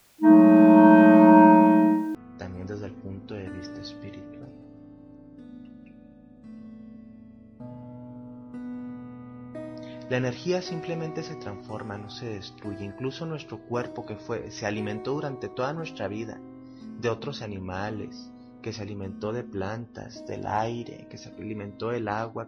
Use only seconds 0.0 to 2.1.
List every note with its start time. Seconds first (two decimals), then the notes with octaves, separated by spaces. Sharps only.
0.21 F#3 G#3 A3 D#4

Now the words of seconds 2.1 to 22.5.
también desde el punto de vista espiritual. La energía simplemente se transforma, no se destruye. Incluso nuestro cuerpo que fue, se alimentó durante toda nuestra vida de otros animales, que se alimentó de plantas, del aire, que se alimentó del agua,